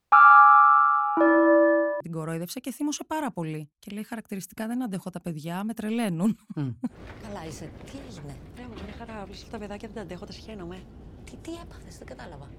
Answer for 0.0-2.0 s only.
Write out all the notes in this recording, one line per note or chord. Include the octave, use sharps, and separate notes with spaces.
G#5 D6 E6 F6
E4 D5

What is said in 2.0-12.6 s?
την κορόιδευσε και θύμωσε πάρα πολύ. Και λέει χαρακτηριστικά δεν αντέχω τα παιδιά, με τρελαίνουν. Καλά είσαι. Τι έγινε; Ναι, μου μια χαρά. Βλέπεις τα παιδάκια δεν τα αντέχω, τα σχένομαι. Τι, τι έπαθες, δεν κατάλαβα.